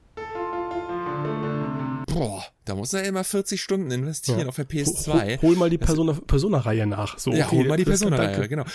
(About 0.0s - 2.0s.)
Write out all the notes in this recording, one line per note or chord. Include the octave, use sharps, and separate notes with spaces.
A4
F4
F4
F4
F3
D3
A3
D3
C3
C3